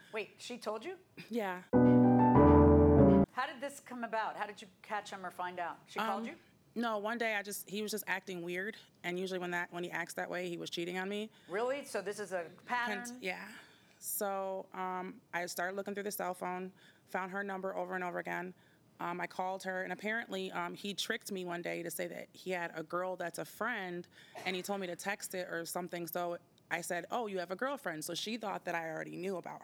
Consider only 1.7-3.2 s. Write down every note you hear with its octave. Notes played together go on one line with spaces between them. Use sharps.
B2 F#3 B3 D4 B4
G5
A5
E2 D3 A3 D4 B5
C#3 G3 C#4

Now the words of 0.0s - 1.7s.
Wait, she told you? Yeah.